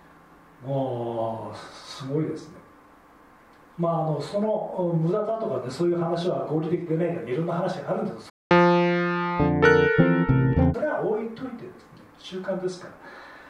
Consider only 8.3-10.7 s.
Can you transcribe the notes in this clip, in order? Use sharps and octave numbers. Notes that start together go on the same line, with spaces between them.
F3
F2 D3
A4 A#4 F#6
E3 F3 C4
A1 C3
E2 C#3 C4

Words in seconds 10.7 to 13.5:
けどそれは置いといてですね習慣ですから。